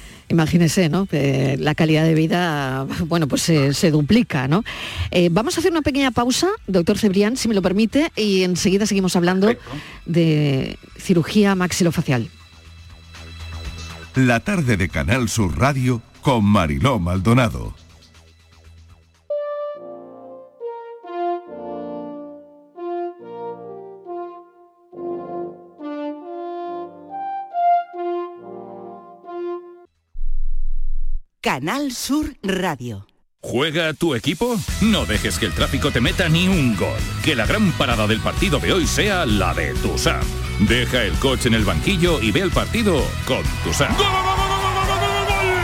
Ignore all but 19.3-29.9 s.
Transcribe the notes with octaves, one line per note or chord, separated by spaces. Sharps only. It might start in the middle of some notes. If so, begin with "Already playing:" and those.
Already playing: D5
A#1 A#2 F3 C4
C5
A#4
F4
F2 D3 A#3 D4
F4
A#2 F3 A#3 D4 A#4
G4
F4
G1 F2 F3 C4 F4
D4
F4
G2 F3 D4
G5
F5
F4
A#1 A#2 G3
F4
F4